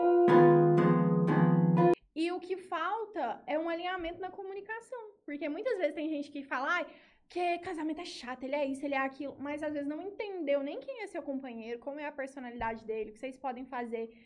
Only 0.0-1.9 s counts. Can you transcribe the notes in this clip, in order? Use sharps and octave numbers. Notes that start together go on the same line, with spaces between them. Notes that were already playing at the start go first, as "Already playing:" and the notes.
Already playing: F4 B4
D#3 G#3 B3 F4 B4
F2 D#3 G#3 B3
F2 D#3 G#3 B3
F4 B4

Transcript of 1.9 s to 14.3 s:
E o que falta é um alinhamento na comunicação. Porque muitas vezes tem gente que fala, ai, que casamento é chato, ele é isso, ele é aquilo, mas às vezes não entendeu nem quem é seu companheiro, como é a personalidade dele, o que vocês podem fazer